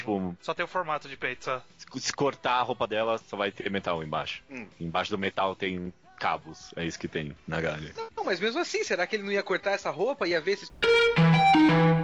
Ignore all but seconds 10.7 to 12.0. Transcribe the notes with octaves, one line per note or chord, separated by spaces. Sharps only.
A#4
E3
G5
D#4
E3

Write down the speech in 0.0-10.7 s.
tipo, Só tem o formato de peito, só. Se se cortar a roupa dela, só vai ter metal embaixo. Hum. Embaixo do metal tem cabos. É isso que tem na galha. Não, mas mesmo assim, será que ele não ia cortar essa roupa, ia ver esse